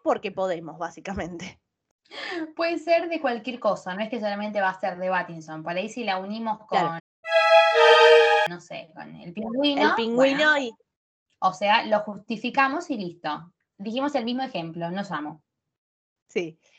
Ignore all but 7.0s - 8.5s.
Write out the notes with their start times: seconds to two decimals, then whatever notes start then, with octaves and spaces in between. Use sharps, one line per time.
7.23 E5 G#5
7.71 A#4 D#5 A5 G6
8.13 G#5